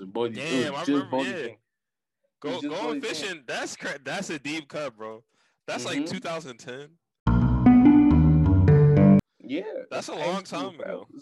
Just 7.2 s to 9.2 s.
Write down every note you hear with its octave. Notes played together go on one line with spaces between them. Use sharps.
A#1
B1
B3
D4
D#2
F#2
D3
G2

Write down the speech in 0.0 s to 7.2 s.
a Boldy. Damn, I remember. Yeah. Go, going fishing. That's cra- that's a deep cut, bro. That's mm-hmm. like 2010.